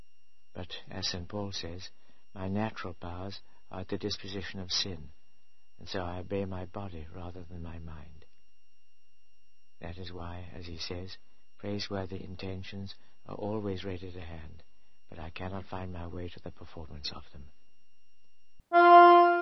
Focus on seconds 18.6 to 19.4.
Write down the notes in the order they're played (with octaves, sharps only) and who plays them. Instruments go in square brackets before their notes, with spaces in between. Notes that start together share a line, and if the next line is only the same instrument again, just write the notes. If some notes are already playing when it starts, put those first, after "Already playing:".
[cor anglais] F4